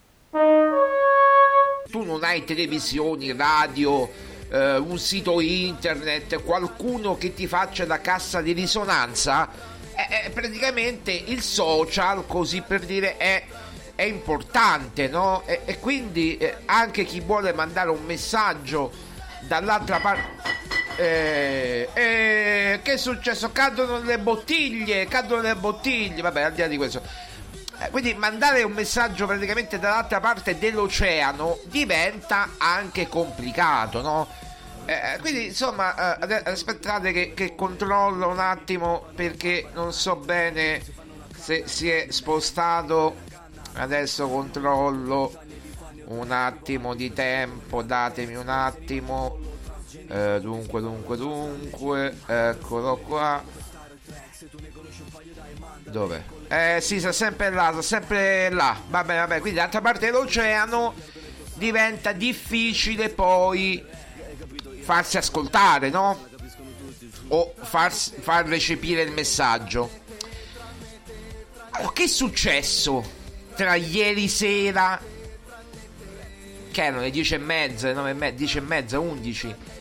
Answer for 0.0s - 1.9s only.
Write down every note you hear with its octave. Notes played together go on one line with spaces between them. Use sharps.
D#4
C#5